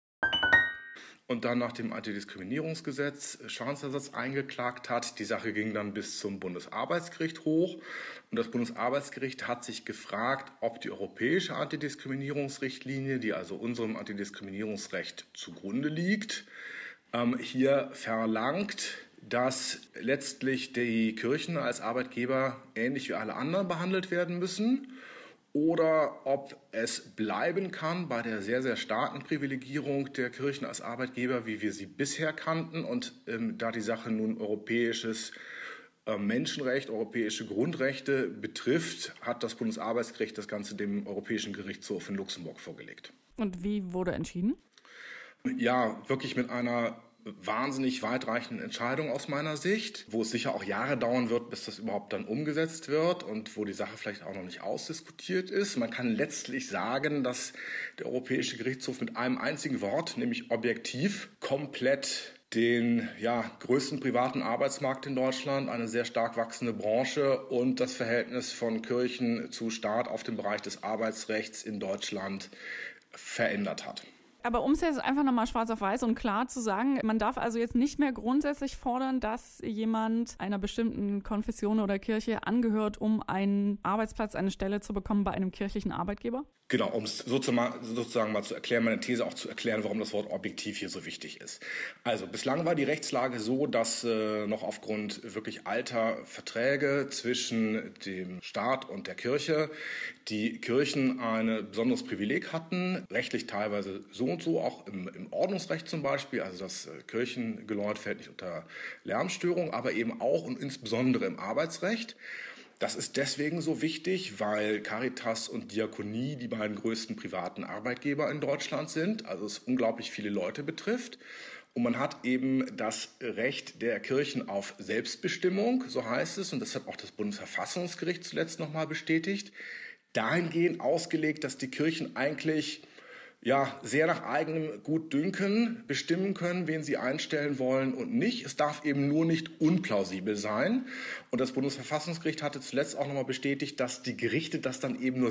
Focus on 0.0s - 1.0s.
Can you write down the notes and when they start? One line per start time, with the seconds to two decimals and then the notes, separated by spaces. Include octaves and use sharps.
0.23 G6
0.33 F#7
0.43 F#6
0.53 A#6